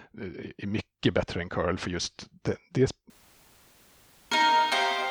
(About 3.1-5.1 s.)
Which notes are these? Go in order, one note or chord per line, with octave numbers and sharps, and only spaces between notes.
D#4 A#4
G4 C5 D#5 F5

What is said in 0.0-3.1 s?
uh, är mycket bättre än curl för just det, det